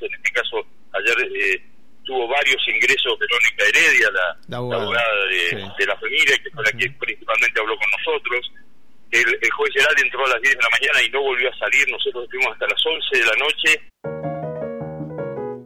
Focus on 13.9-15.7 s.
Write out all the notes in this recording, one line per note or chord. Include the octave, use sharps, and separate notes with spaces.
D#2 A#4 C#5
D#3 C#5 F5
F5
D#2 B4 D#5
D#5
A#3 A#4 C#5
D#2
D#3
B4
C#2 A#4 C#5
B2 G#4 B4